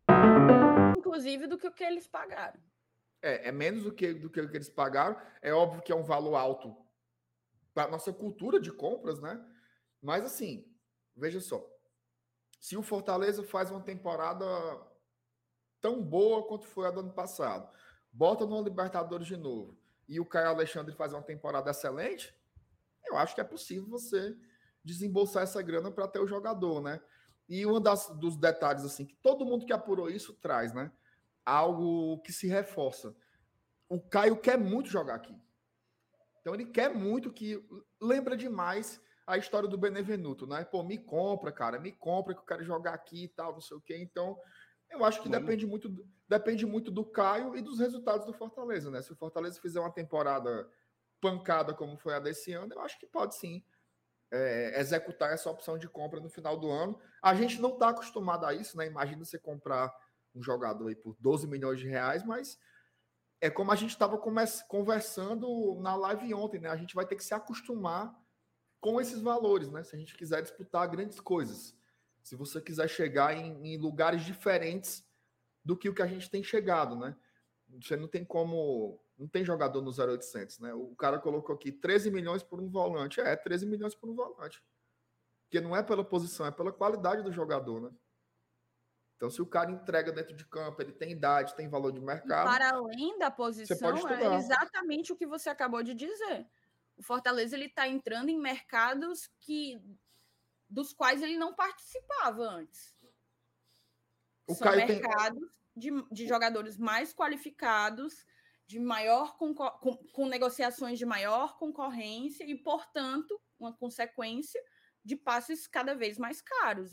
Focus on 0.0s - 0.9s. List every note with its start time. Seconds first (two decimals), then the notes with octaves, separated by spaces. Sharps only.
0.09 B1
0.23 A3
0.36 C#3
0.49 B3
0.62 D4
0.76 G2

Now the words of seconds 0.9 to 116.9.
inclusive, do que o que eles pagaram. É, é menos do que, do que eles pagaram. É óbvio que é um valor alto para nossa cultura de compras, né? Mas, assim, veja só. Se o Fortaleza faz uma temporada tão boa quanto foi a do ano passado, bota no Libertadores de novo, e o Caio Alexandre faz uma temporada excelente, eu acho que é possível você desembolsar essa grana para ter o jogador, né? E um das, dos detalhes, assim, que todo mundo que apurou isso traz, né? Algo que se reforça. O Caio quer muito jogar aqui. Então ele quer muito que. Lembra demais a história do Benevenuto, né? Pô, me compra, cara, me compra que eu quero jogar aqui e tal, não sei o quê. Então, eu acho que depende muito, depende muito do Caio e dos resultados do Fortaleza, né? Se o Fortaleza fizer uma temporada pancada como foi a desse ano, eu acho que pode sim é, executar essa opção de compra no final do ano. A gente não está acostumado a isso, né? Imagina você comprar um jogador aí por 12 milhões de reais, mas é como a gente estava conversando na live ontem, né? A gente vai ter que se acostumar com esses valores, né? Se a gente quiser disputar grandes coisas. Se você quiser chegar em, em lugares diferentes do que o que a gente tem chegado, né? Você não tem como não tem jogador no 0800, né? O cara colocou aqui 13 milhões por um volante. É, 13 milhões por um volante. Porque não é pela posição, é pela qualidade do jogador, né? Então, se o cara entrega dentro de campo, ele tem idade, tem valor de mercado. Para além da posição, é exatamente o que você acabou de dizer. O Fortaleza ele está entrando em mercados que dos quais ele não participava antes. O São Caio mercados tem... de, de jogadores mais qualificados de maior com, com negociações de maior concorrência e, portanto, uma consequência de passes cada vez mais caros.